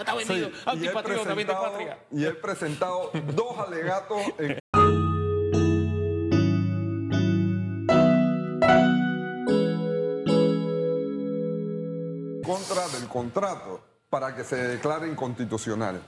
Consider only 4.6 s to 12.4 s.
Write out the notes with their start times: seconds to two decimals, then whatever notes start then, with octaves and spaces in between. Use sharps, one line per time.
4.74 F#2 D#3 A3 E4 G#4 D#6
5.52 F#2 D#3 A3 E4 G#4
6.31 G#2 D#3 F#3 C#4 E4
7.10 G#2 D#3 F#3 C#4 E4
7.89 D#3 F#3 B3 F#4 E5
8.62 E5
8.68 D#3 F#3 B3 F#4 F#5
9.47 E3 G#3 C#4 G#4 B4
10.26 E3 G#3 C#4 G#4 B4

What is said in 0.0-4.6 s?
está vendido. Antipatriota, vende patria. Y he presentado dos alegatos en